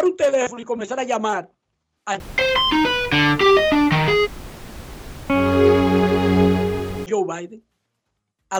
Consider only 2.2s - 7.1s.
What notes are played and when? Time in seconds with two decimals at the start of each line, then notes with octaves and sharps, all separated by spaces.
2.39 C5
2.56 C6
2.72 D#4
2.85 B4
3.12 D3
3.41 G4
3.57 D#5
3.72 D4
3.92 D#3
4.08 G#4
5.30 F#2 C#4 G#4